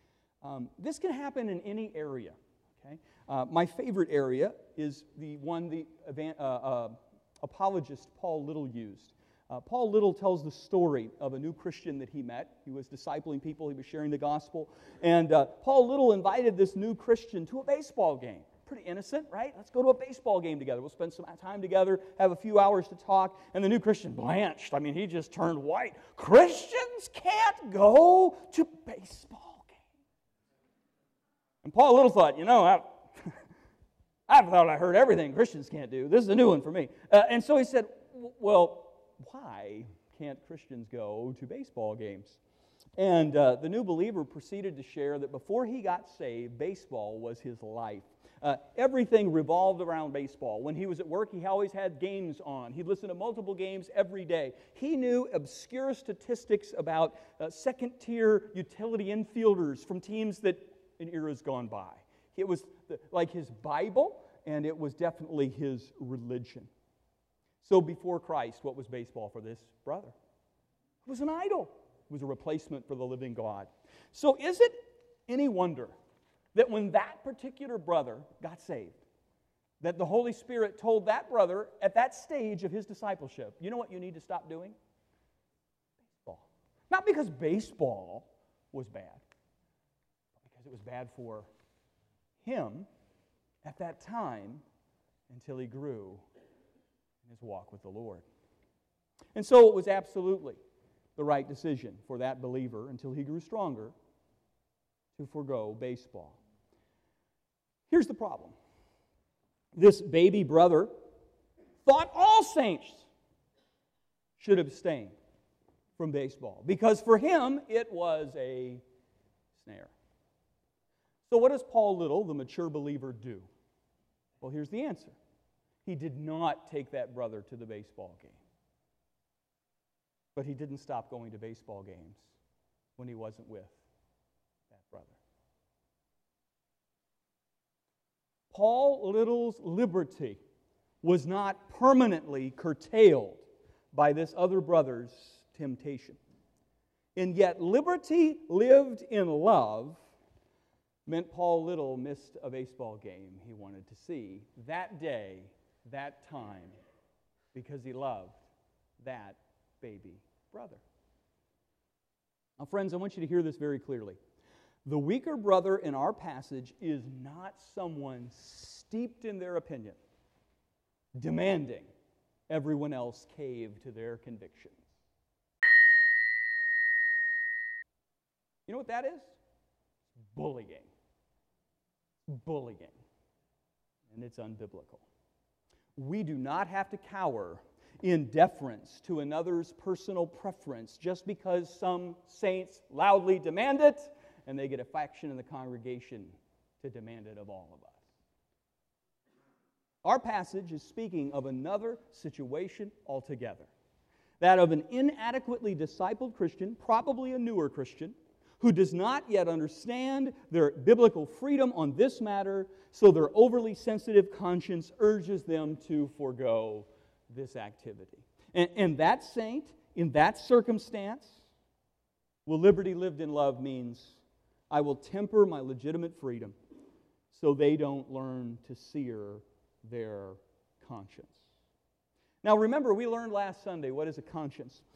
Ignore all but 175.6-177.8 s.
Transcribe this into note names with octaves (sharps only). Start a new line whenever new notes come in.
A#6 B6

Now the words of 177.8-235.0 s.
You know what that is? Bullying. Bullying. And it's unbiblical. We do not have to cower in deference to another's personal preference just because some saints loudly demand it and they get a faction in the congregation to demand it of all of us. Our passage is speaking of another situation altogether that of an inadequately discipled Christian, probably a newer Christian, who does not yet understand their biblical freedom on this matter, so their overly sensitive conscience urges them to forego this activity. And, and that saint, in that circumstance, well, liberty lived in love means I will temper my legitimate freedom so they don't learn to sear their conscience. Now, remember, we learned last Sunday what is a conscience?